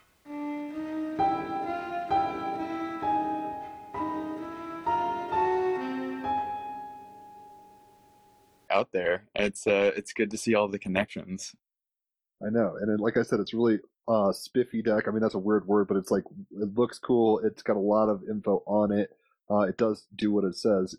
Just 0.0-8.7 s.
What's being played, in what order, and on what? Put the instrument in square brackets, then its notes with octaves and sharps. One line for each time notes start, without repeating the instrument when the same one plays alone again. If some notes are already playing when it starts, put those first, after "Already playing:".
[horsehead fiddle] D4
D#4
[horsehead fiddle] E4 [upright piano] G5
[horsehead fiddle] F4
[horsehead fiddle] E4 [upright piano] G5
[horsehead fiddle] E4
[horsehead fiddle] D#4 [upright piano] G#5
[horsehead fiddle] D#4 [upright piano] B5
[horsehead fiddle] E4
[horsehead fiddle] F4 [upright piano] A#5
[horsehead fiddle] F#4 [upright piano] A5
[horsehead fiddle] C4
[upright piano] G#5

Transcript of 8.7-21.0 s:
out there. It's uh it's good to see all the connections. I know, and then, like I said, it's really uh, spiffy deck. I mean, that's a weird word, but it's like it looks cool. It's got a lot of info on it. Uh, it does do what it says.